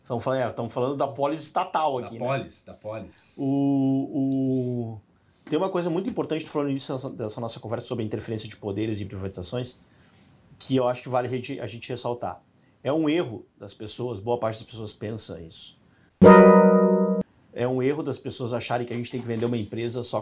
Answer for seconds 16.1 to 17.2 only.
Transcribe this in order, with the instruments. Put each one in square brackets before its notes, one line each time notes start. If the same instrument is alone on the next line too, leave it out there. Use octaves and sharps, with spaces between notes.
[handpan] F#3 G3 A#4 B4 D#5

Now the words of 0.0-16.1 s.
Estamos falando, é, falando da polis estatal Da aqui. né? polis, da polis. O, o- Tem uma coisa muito importante, falando nisso dessa- nossa conversa sobre a interferência de poderes e privatizações, que eu acho que vale a gente, ressaltar. É um erro das pessoas, boa parte das pessoas pensa isso.